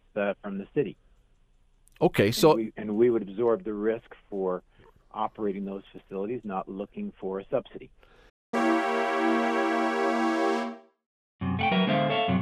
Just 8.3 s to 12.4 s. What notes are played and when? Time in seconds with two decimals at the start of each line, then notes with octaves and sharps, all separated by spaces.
8.53 A#3 E4 G4 C#5
11.41 F#2 C3
11.59 A3 F#5 G5
11.71 F#3 A#4 B4 E5
11.87 D3 G#3 B3 C5 E5 F5
12.10 A4 C#5 E5 F5
12.28 F#2 C3 F#3